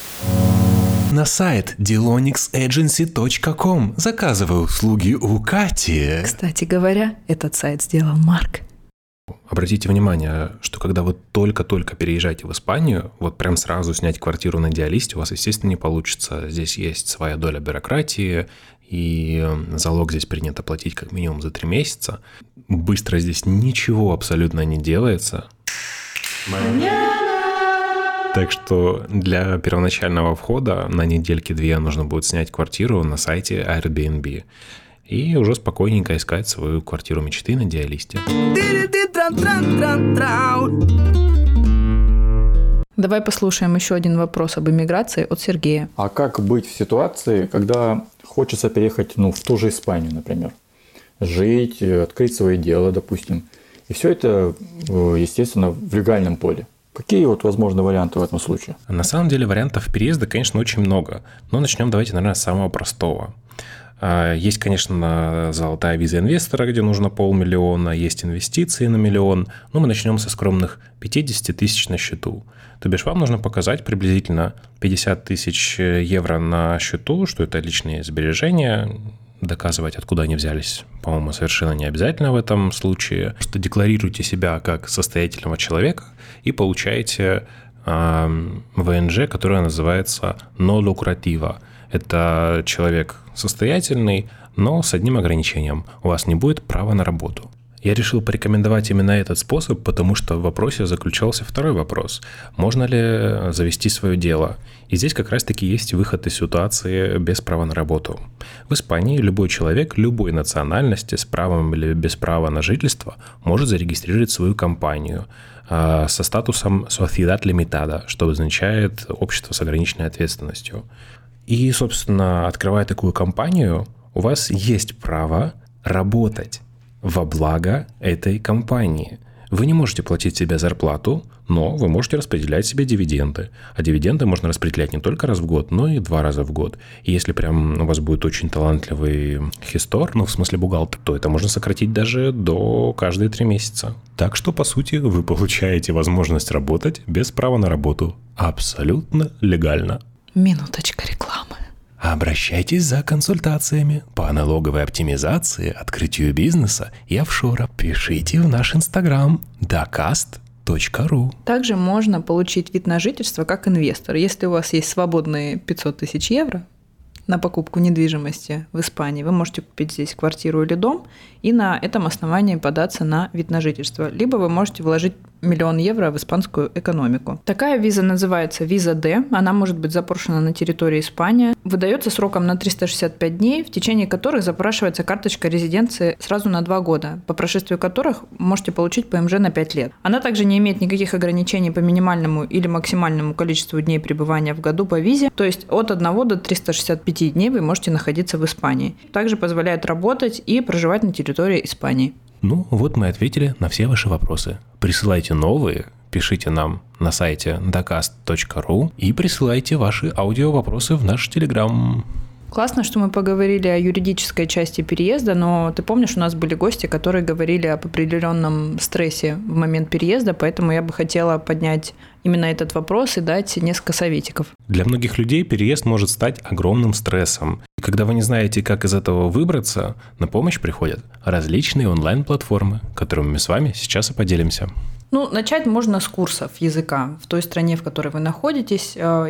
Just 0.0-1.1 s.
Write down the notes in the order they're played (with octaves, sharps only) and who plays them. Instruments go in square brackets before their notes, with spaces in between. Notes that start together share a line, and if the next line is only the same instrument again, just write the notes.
[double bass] F#2 A2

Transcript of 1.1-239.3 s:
на сайт delonixagency.com, заказывай услуги у Кати. Кстати говоря, этот сайт сделал Марк. Обратите внимание, что когда вы только-только переезжаете в Испанию, вот прям сразу снять квартиру на идеалисте у вас, естественно, не получится. Здесь есть своя доля бюрократии, и залог здесь принято платить как минимум за три месяца. Быстро здесь ничего абсолютно не делается. Так что для первоначального входа на недельки две нужно будет снять квартиру на сайте Airbnb и уже спокойненько искать свою квартиру мечты на диалисте. Давай послушаем еще один вопрос об иммиграции от Сергея. А как быть в ситуации, когда хочется переехать ну, в ту же Испанию, например? жить, открыть свое дело, допустим. И все это, э, естественно, в легальном поле. Какие вот возможны варианты в этом случае? На самом деле вариантов переезда, конечно, очень много. Но начнем давайте, наверное, с самого простого. А, есть, конечно, золотая виза инвестора, где нужно полмиллиона, есть инвестиции на миллион. Но мы начнем со скромных 50 тысяч на счету. То бишь вам нужно показать приблизительно 50 тысяч евро на счету, что это личные сбережения, доказывать, откуда они взялись, по-моему, совершенно не обязательно в этом случае. Просто декларируйте себя как состоятельного человека и получаете э, ВНЖ, которое называется «но лукратива». Это человек состоятельный, но с одним ограничением. У вас не будет права на работу. Я решил порекомендовать именно этот способ, потому что в вопросе заключался второй вопрос. Можно ли завести свое дело? И здесь как раз-таки есть выход из ситуации без права на работу. В Испании любой человек любой национальности с правом или без права на жительство может зарегистрировать свою компанию э, со статусом Sociedad Limitada, что означает общество с ограниченной ответственностью. И, собственно, открывая такую компанию, у вас есть право работать во благо этой компании. Вы не можете платить себе зарплату, но вы можете распределять себе дивиденды. А дивиденды можно распределять не только раз в год, но и два раза в год. И если прям у вас будет очень талантливый хистор, ну, в смысле бухгалтер, то это можно сократить даже до каждые три месяца. Так что, по сути, вы получаете возможность работать без права на работу. Абсолютно легально. Минуточка рекламы. Обращайтесь за консультациями по налоговой оптимизации, открытию бизнеса и офшора. Пишите в наш инстаграм docast.ru Также можно получить вид на жительство как инвестор. Если у вас есть свободные 500 тысяч евро на покупку недвижимости в Испании, вы можете купить здесь квартиру или дом и на этом основании податься на вид на жительство. Либо вы можете вложить миллион евро в испанскую экономику. Такая виза называется виза D. Она может быть запрошена на территории Испании. Выдается сроком на 365 дней, в течение которых запрашивается карточка резиденции сразу на 2 года, по прошествию которых можете получить ПМЖ на 5 лет. Она также не имеет никаких ограничений по минимальному или максимальному количеству дней пребывания в году по визе, то есть от 1 до 365 дней вы можете находиться в Испании. Также позволяет работать и проживать на территории Испании. Ну, вот мы ответили на все ваши вопросы. Присылайте новые, пишите нам на сайте docast.ru и присылайте ваши аудио-вопросы в наш Телеграм. Классно, что мы поговорили о юридической части переезда, но ты помнишь, у нас были гости, которые говорили об определенном стрессе в момент переезда, поэтому я бы хотела поднять именно этот вопрос и дать несколько советиков. Для многих людей переезд может стать огромным стрессом. И когда вы не знаете, как из этого выбраться, на помощь приходят различные онлайн-платформы, которыми мы с вами сейчас и поделимся. Ну, начать можно с курсов языка в той стране, в которой вы находитесь. Э,